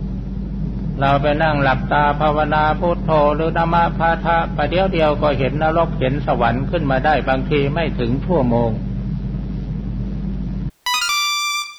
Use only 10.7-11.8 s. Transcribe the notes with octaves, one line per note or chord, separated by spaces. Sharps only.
B5
D#6
F6
D6